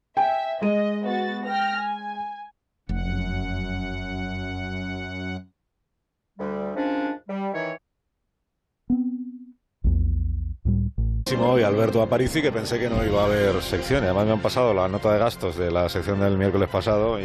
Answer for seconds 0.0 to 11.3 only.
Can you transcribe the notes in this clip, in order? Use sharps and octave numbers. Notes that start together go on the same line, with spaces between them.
E5 G5 G#5
G#3 D#5 D#7
B3 F#4 A6
G5 F6 A#6
G#5
F1 F#2 F#5
D2 G3
D#2 G#2 F3 C#4 D4
G3
D#3 E3 C#5
B3 C4
A#1 E2
C#2 A2 G3
A1